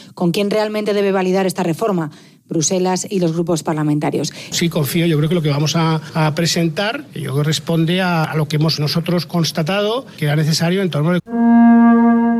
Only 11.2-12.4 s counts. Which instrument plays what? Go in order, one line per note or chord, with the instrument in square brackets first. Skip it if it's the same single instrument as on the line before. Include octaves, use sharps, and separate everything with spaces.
[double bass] A#3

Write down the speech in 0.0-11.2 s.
con quien realmente debe validar esta reforma. Bruselas y los grupos parlamentarios. Sí, confío. Yo creo que lo que vamos a, presentar yo responde a, lo que hemos nosotros constatado que era necesario en torno de